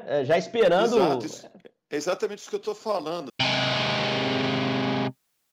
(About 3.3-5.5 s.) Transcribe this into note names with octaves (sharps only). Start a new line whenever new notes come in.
C3 G#3